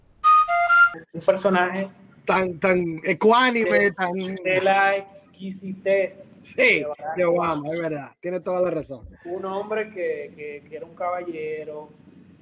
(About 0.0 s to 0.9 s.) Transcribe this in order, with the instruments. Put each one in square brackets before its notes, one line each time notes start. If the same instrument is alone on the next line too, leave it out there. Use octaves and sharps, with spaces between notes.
[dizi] D#6
F5
F6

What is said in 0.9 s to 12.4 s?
un personaje tan, tan ecuánime, tan... De la exquisitez. Sí, de Obama, es verdad, tiene toda la razón. Un hombre que, que, era un caballero,